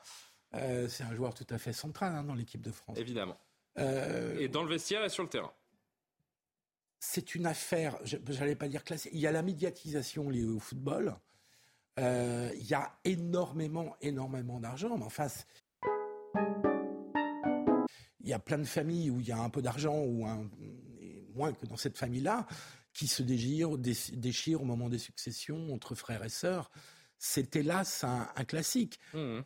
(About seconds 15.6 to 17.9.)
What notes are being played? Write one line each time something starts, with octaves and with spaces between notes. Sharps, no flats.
G#4 B4 B5
G3 G#3 D#5 G#5 A5
C#4 D#4 F#4 G#4 D5
D4 A5 A#5
B3 D4 F#5
B3 C4 D#4 E4 G#4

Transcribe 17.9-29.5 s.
il y a plein de familles où il y a un peu d'argent ou un, moins que dans cette famille-là qui se déchirent, au moment des successions entre frères et sœurs. C'est hélas un, un classique, mmh.